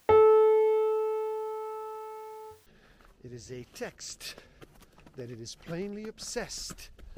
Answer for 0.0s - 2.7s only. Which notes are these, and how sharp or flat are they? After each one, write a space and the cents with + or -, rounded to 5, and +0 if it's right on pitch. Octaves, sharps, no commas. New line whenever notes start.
A4 -20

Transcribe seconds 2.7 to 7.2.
it is a text that it is plainly obsessed